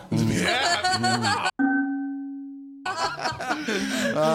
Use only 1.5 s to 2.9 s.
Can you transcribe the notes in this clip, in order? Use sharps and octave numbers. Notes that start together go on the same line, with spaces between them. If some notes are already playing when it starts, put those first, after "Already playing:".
C#4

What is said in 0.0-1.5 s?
嗯。